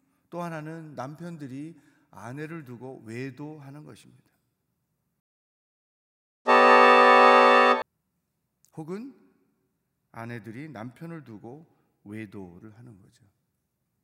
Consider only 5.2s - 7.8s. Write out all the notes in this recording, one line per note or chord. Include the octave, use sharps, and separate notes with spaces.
B3 G4 A4 C#5 D#5 A5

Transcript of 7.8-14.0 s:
혹은 아내들이 남편을 두고 외도를 하는 거죠.